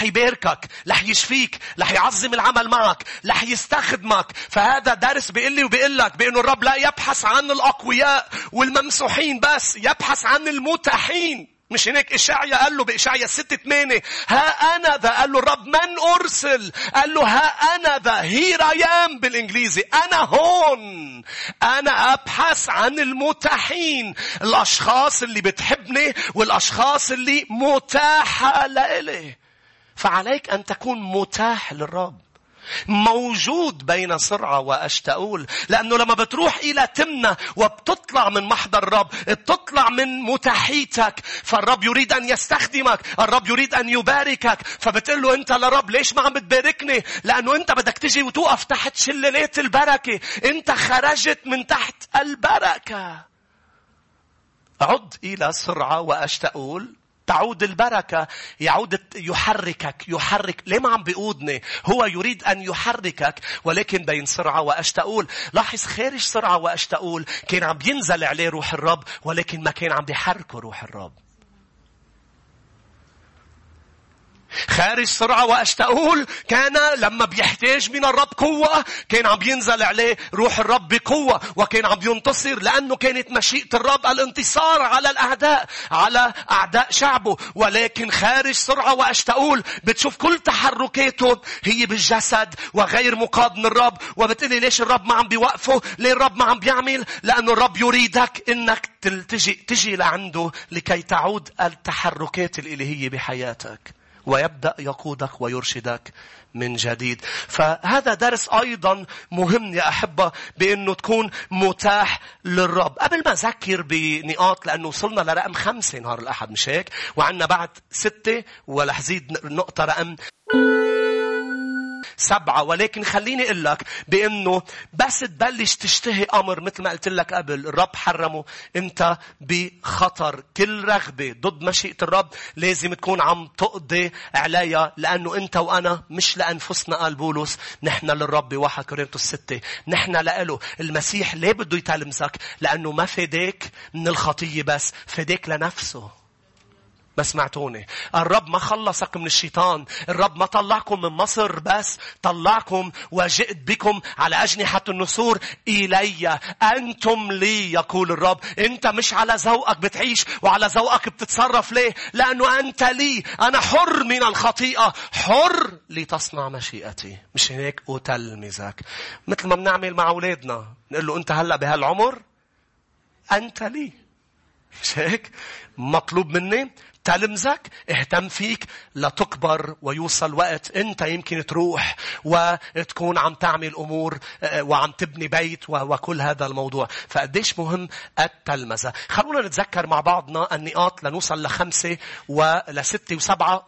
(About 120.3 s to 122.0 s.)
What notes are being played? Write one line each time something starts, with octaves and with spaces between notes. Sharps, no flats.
C4 A4 B4 F#6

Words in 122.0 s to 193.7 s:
سبعة. ولكن خليني أقول لك بأنه بس تبلش تشتهي أمر مثل ما قلت لك قبل الرب حرمه أنت بخطر. كل رغبة ضد مشيئة الرب لازم تكون عم تقضي عليها لأنه أنت وأنا مش لأنفسنا قال بولس نحن للرب واحد كورنثوس ستة. نحن لأله المسيح ليه بده يتلمسك لأنه ما فداك من الخطية بس فداك لنفسه. ما سمعتوني. الرب ما خلصك من الشيطان. الرب ما طلعكم من مصر بس طلعكم وجئت بكم على أجنحة النسور إلي. أنتم لي يقول الرب. أنت مش على ذوقك بتعيش وعلى ذوقك بتتصرف ليه؟ لأنه أنت لي. أنا حر من الخطيئة. حر لتصنع مشيئتي. مش هيك؟ أتلمذك. مثل ما بنعمل مع أولادنا. نقول له أنت هلأ بهالعمر؟ أنت لي. مش هيك؟ مطلوب مني؟ تلمزك اهتم فيك لتكبر ويوصل وقت انت يمكن تروح وتكون عم تعمل امور آه، وعم تبني بيت وكل هذا الموضوع. فقديش مهم التلمذة خلونا نتذكر مع بعضنا النقاط لنوصل لخمسة ولستة وسبعة